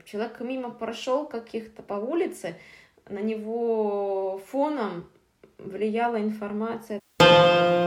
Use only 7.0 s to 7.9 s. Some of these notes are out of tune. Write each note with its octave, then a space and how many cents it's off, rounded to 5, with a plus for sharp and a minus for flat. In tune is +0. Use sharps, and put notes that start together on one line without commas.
F3 +0 C5 +0